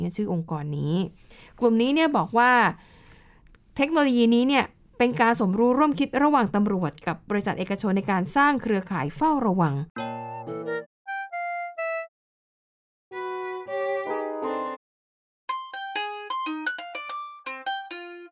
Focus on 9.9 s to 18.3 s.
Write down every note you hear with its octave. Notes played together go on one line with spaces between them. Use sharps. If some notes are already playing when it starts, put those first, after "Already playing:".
A#2 A#3 C#5 G5 A5
E3 A4
A#4 D5
G5
F5
E5
F#4 B4
G4 C#5
D#4 G#4 A#4 B4
C4 D4 A4 D#5 C6
C6
G5
G#4
C6
D#4
F#6
F5
D5
D6
C4
G5
F4